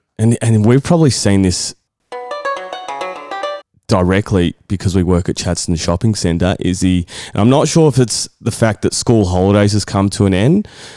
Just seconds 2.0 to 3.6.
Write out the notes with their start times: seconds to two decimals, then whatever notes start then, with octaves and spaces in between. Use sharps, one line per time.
2.12 B3
2.31 D5
2.45 C#5
2.56 F#3
2.73 F#5
2.88 C#3
3.01 F#3
3.16 D3
3.31 G4
3.43 D5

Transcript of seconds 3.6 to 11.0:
directly because we work at Chadstone Shopping Centre is the, and I'm not sure if it's the fact that school holidays has come to an end,